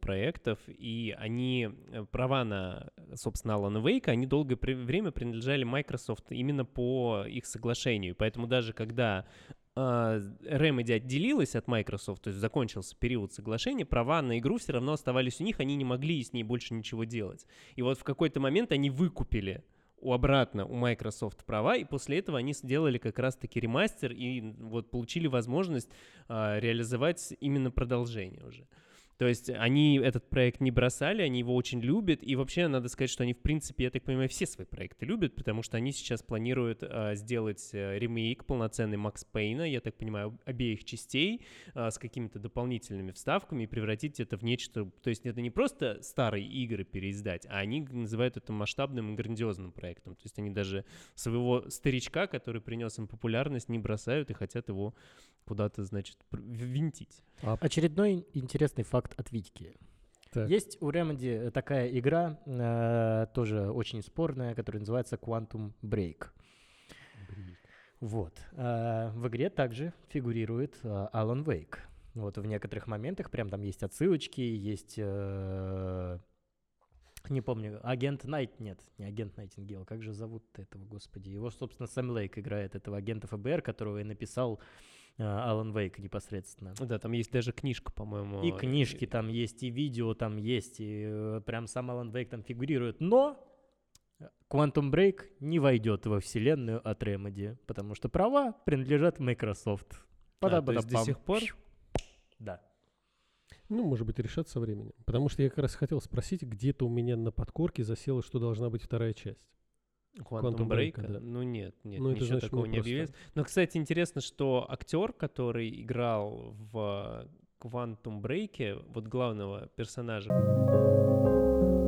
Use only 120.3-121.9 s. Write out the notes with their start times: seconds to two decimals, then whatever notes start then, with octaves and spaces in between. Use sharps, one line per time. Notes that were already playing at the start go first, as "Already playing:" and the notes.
Already playing: C3 F#3 C5 D#5
120.39 G#2
120.56 C4
120.68 C#5
120.73 G#2 G#4 C5
120.91 G#2
121.08 C4
121.25 C2 G#4 C5
121.43 C2
121.61 F#3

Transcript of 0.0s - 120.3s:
проектов, и они, э, права на, собственно, Алана Вейка, они долгое время принадлежали Microsoft именно по их соглашению. Поэтому даже когда а, Remedy отделилась от Microsoft, то есть закончился период соглашения, права на игру все равно оставались у них, они не могли с ней больше ничего делать. И вот в какой-то момент они выкупили у обратно у Microsoft права, и после этого они сделали как раз-таки ремастер и вот получили возможность а, реализовать именно продолжение уже. То есть они этот проект не бросали, они его очень любят, и вообще надо сказать, что они, в принципе, я так понимаю, все свои проекты любят, потому что они сейчас планируют а, сделать э, ремейк полноценный Макс Пейна, я так понимаю, обеих частей а, с какими-то дополнительными вставками и превратить это в нечто... То есть это не просто старые игры переиздать, а они называют это масштабным и грандиозным проектом. То есть они даже своего старичка, который принес им популярность, не бросают и хотят его куда-то, значит, пр- ввинтить. Очередной интересный факт от Витьки. Так. Есть у Remedy такая игра, э, тоже очень спорная, которая называется Quantum Break. Вот. А, в игре также фигурирует Алан Вейк. Вот в некоторых моментах прям там есть отсылочки, есть... э, не помню, агент Найт, нет, не агент Найтингел, как же зовут этого, господи? Его, собственно, Сэм Лейк играет, этого агента ФБР, которого и написал э, Алан Вейк непосредственно. Да, там есть даже книжка, по-моему. И книжки там есть, и видео там есть, и э, прям сам Алан Вейк там фигурирует. Но Quantum Break не войдет во вселенную от Remedy, потому что права принадлежат Microsoft. А, то есть до сих пор? Да. Ну, может быть, решат со временем. Потому что я как раз хотел спросить, где-то у меня на подкорке засело, что должна быть вторая часть. Quantum, Break, да. Ну нет, нет, Ну, ничего значит, такого не просто- объявилось. Но, кстати, интересно, что актер, который играл в Quantum Break, вот главного персонажа,